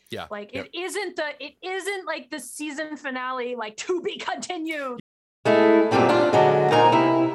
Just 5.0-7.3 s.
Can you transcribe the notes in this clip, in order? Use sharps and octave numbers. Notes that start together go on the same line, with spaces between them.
G#3 A3 E4
F#2 A#2 D3 G3 C4 D4
C#4 D4 F4
D3 F#3 G#3
A#2 D#4 A#4 C5 G#5
C3 E4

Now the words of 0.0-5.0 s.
Yeah. Like Yep. it isn't the it isn't like the season finale, like to be continued.